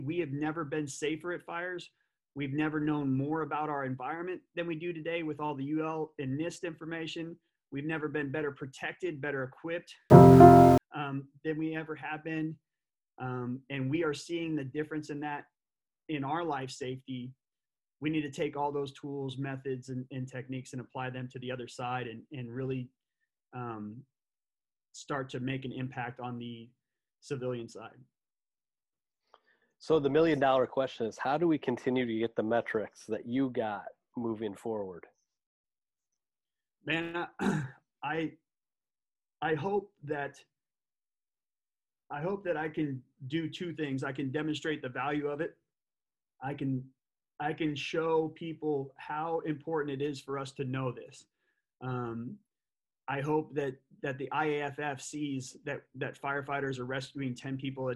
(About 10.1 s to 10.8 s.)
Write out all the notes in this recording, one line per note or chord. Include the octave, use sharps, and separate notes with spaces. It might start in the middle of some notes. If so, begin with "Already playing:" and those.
F2 C3 F3
F4